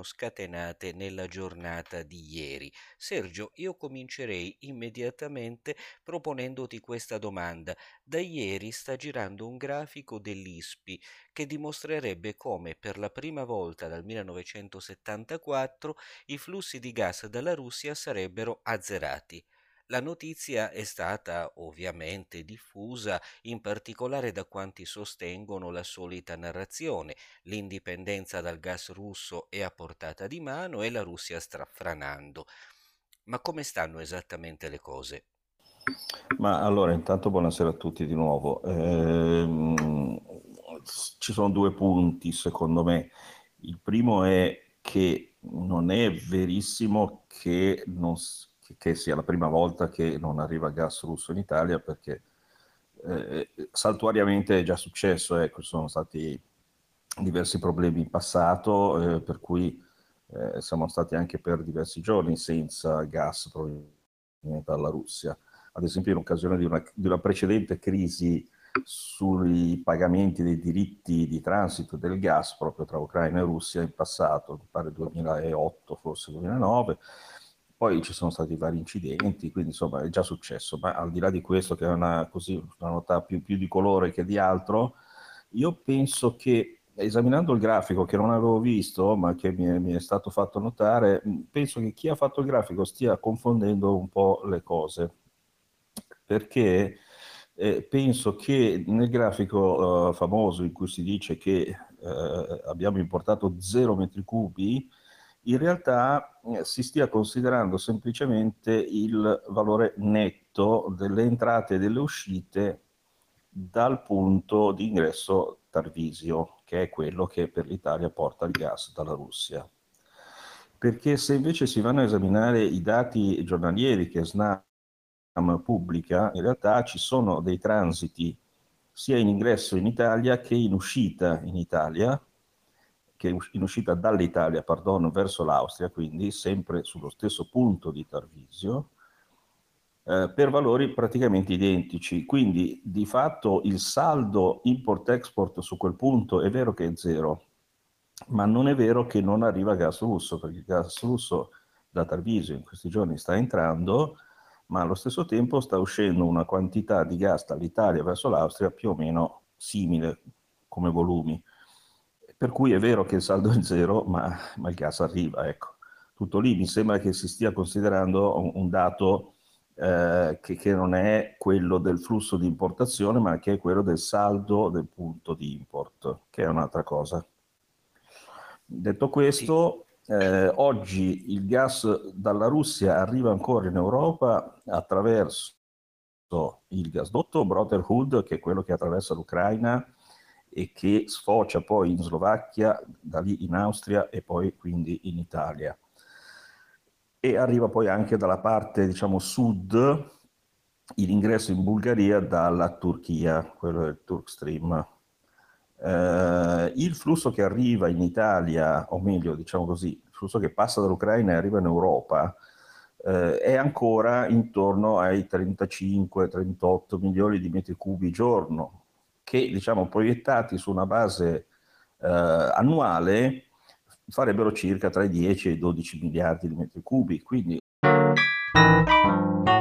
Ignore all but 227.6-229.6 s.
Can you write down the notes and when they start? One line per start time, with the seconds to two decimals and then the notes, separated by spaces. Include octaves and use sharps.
227.83 D3 F#3 A#3
228.17 D6 G#6 B6
228.55 A1 D#3 E3 B4 E6 A#6
228.87 D#4 B5 D6
229.04 G2 F3
229.46 A2 F#4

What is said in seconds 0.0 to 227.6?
scatenate nella giornata giornata di ieri. Sergio, io comincerei immediatamente proponendoti questa domanda. Da ieri sta girando un grafico dell'ISPI che dimostrerebbe come per la prima volta dal 1974 i flussi di gas dalla Russia sarebbero azzerati. La notizia è stata ovviamente diffusa in particolare da quanti sostengono la solita narrazione, l'indipendenza dal gas russo è a portata di mano e la Russia strafranando. Ma come stanno esattamente le cose? Ma allora, intanto buonasera a tutti di nuovo. Eh, ci sono due punti secondo me. Il primo è che non è verissimo che non, che, sia la prima volta che non arriva gas russo in Italia perché eh, saltuariamente è già successo, ecco, sono stati diversi problemi in passato eh, per cui eh, siamo stati anche per diversi giorni senza gas proveniente dalla Russia. Ad esempio in occasione di una, di una precedente crisi sui pagamenti dei diritti di transito del gas proprio tra Ucraina e Russia in passato, mi pare 2008, forse 2009, poi ci sono stati vari incidenti, quindi insomma è già successo, ma al di là di questo, che è una, così, una nota più, più di colore che di altro, io penso che esaminando il grafico che non avevo visto, ma che mi è, mi è, stato fatto notare, penso che chi ha fatto il grafico stia confondendo un po' le cose, perché eh, penso che nel grafico eh, famoso in cui si dice che eh, abbiamo importato 0 metri cubi, in realtà eh, si stia considerando semplicemente il valore netto delle entrate e delle uscite dal punto di ingresso Tarvisio, che è quello che per l'Italia porta il gas dalla Russia. Perché se invece si vanno a esaminare i dati giornalieri che SNAM pubblica, in realtà ci sono dei transiti sia in ingresso in Italia che in uscita in Italia, che in uscita dall'Italia, pardon, verso l'Austria, quindi sempre sullo stesso punto di Tarvisio, eh, per valori praticamente identici. Quindi di fatto il saldo import-export su quel punto è vero che è zero, ma non è vero che non arriva gas russo, perché il gas russo da Tarvisio in questi giorni sta entrando, ma allo stesso tempo sta uscendo una quantità di gas dall'Italia verso l'Austria più o meno simile come volumi. Per cui è vero che il saldo è zero, ma, ma il gas arriva, ecco. Tutto lì mi sembra che si stia considerando un, un dato eh, che, che, non è quello del flusso di importazione, ma che è quello del saldo del punto di import, che è un'altra cosa. Detto questo, eh, oggi il gas dalla Russia arriva ancora in Europa attraverso il gasdotto Brotherhood, che è quello che attraversa l'Ucraina e che sfocia poi in Slovacchia, da lì in Austria e poi quindi in Italia. E arriva poi anche dalla parte, diciamo, sud, l'ingresso in Bulgaria dalla Turchia, quello del Turkstream. Eh, il flusso che arriva in Italia, o meglio, diciamo così, il flusso che passa dall'Ucraina e arriva in Europa, eh, è ancora intorno ai 35-38 milioni di metri cubi giorno, che diciamo, proiettati su una base eh, annuale farebbero circa tra i 10 e i 12 miliardi di metri cubi, quindi